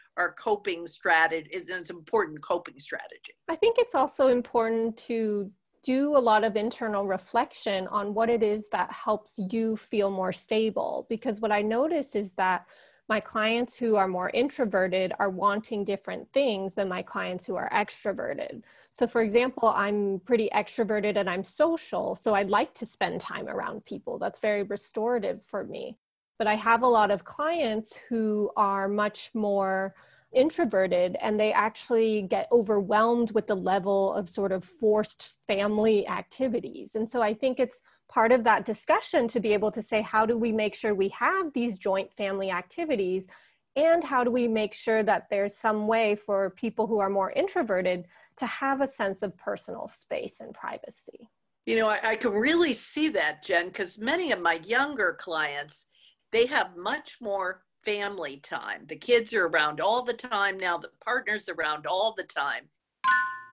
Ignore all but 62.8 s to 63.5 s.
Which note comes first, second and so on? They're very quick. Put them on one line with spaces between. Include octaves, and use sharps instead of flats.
C6 F#6 A6